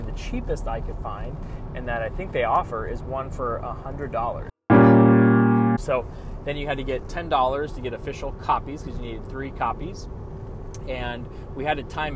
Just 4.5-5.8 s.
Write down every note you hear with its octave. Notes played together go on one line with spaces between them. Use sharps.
A#2 G3 A#3 C#4